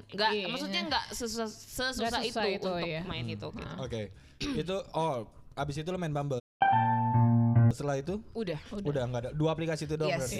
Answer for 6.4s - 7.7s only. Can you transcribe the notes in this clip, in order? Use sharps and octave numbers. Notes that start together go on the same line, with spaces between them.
G5
A#2 A5
A#2
A#2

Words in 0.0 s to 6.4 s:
Enggak, Iya. maksudnya enggak sesusah, sesusah Nggak itu, itu, untuk iya. main itu. gitu. Oke. itu oh, abis itu lu main Bumble.